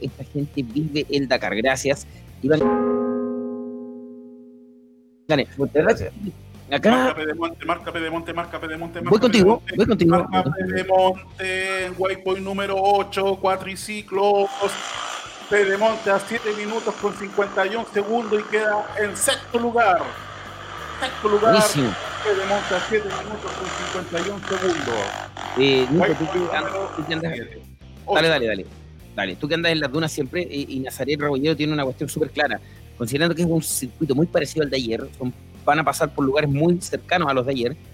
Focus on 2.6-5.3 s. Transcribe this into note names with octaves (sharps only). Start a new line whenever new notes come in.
A#3 B3 G#4 C5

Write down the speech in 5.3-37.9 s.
Garnelo. Gracias. Acá, Marca Pedemonte, marca Pedemonte, marca Pedemonte. voy marca contigo, Pedemonte. voy contigo. Marca Pedemonte, en Waypoint número 8, cuatriciclos. Pedemonte a 7 minutos con 51 segundos y queda en sexto lugar. Sexto lugar. Buenísimo. Pedemonte a 7 minutos con 51 segundos. Eh, Nico, tú andas, dale, dale, dale. Dale, tú que andas en las dunas siempre, eh, y Nazaret Rebollero tiene una cuestión súper clara. Considerando que es un circuito muy parecido al de ayer, son- van a pasar por lugares muy cercanos a los de ayer,